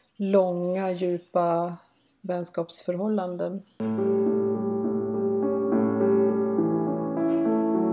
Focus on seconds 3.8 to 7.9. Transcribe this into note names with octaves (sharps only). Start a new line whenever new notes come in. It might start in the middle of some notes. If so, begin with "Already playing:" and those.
Already playing: A2
G3
A2
G3
A2
G3
C#4
A2
G3
G3
E3
C#4
E4
A3
F#3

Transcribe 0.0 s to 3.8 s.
långa, djupa vänskapsförhållanden